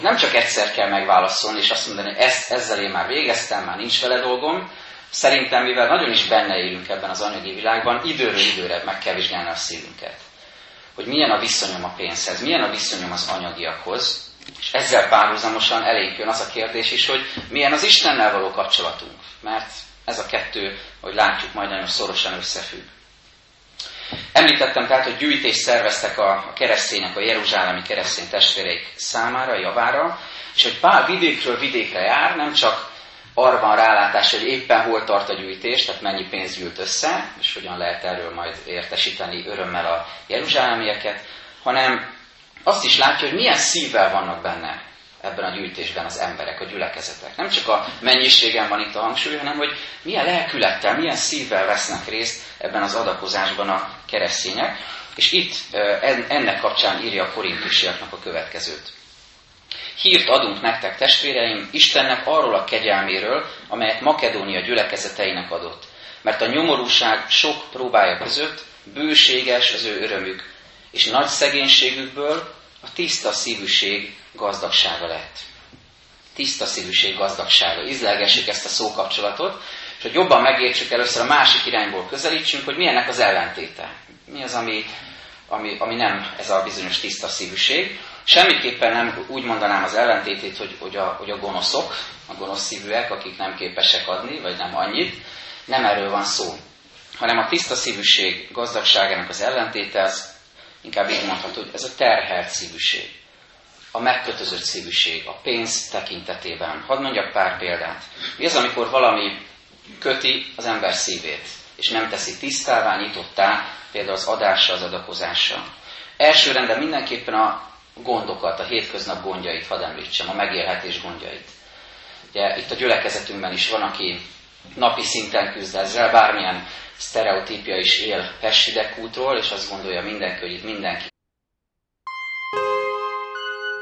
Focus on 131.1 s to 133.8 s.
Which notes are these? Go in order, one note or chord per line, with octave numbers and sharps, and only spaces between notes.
C6
G#4 C5
F#6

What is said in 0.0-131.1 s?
nem csak egyszer kell megválaszolni, és azt mondani, hogy ezt, ezzel én már végeztem, már nincs vele dolgom, Szerintem, mivel nagyon is benne élünk ebben az anyagi világban, időről időre meg kell vizsgálni a szívünket. Hogy milyen a viszonyom a pénzhez, milyen a viszonyom az anyagiakhoz, és ezzel párhuzamosan elég jön az a kérdés is, hogy milyen az Istennel való kapcsolatunk. Mert ez a kettő, hogy látjuk, majd nagyon szorosan összefügg. Említettem tehát, hogy gyűjtést szerveztek a, keresztények, a jeruzsálemi keresztény testvéreik számára, javára, és hogy Pál vidékről vidékre jár, nem csak arra van rálátás, hogy éppen hol tart a gyűjtés, tehát mennyi pénz gyűlt össze, és hogyan lehet erről majd értesíteni örömmel a jeruzsálemieket, hanem azt is látja, hogy milyen szívvel vannak benne ebben a gyűjtésben az emberek, a gyülekezetek. Nem csak a mennyiségen van itt a hangsúly, hanem hogy milyen lelkülettel, milyen szívvel vesznek részt ebben az adakozásban a keresztények. És itt ennek kapcsán írja a korintusiaknak a következőt. Hírt adunk nektek, testvéreim, Istennek arról a kegyelméről, amelyet Makedónia gyülekezeteinek adott. Mert a nyomorúság sok próbája között bőséges az ő örömük, és nagy szegénységükből a tiszta szívűség gazdagsága lett. Tiszta szívűség gazdagsága. Izlelgessük ezt a szókapcsolatot, és hogy jobban megértsük először a másik irányból közelítsünk, hogy milyennek az ellentéte. Mi az, ami, ami, ami nem ez a bizonyos tiszta szívűség. Semmiképpen nem úgy mondanám az ellentétét, hogy, hogy, a, hogy a gonoszok, a gonosz szívűek, akik nem képesek adni, vagy nem annyit. Nem erről van szó. Hanem a tiszta szívűség gazdagságának az ellentéte, az inkább így mondható, hogy ez a terhelt szívűség. A megkötözött szívűség, a pénz tekintetében. Hadd mondjak pár példát. Mi az, amikor valami köti az ember szívét, és nem teszi tisztává, nyitottá, például az adásra, az adakozásra. Első rendben mindenképpen a gondokat, a hétköznap gondjait hadd említsem, a megélhetés gondjait. Ugye itt a gyülekezetünkben is van, aki napi szinten küzd ezzel, bármilyen sztereotípia is él Pessidek útról, és azt gondolja mindenki, hogy itt mindenki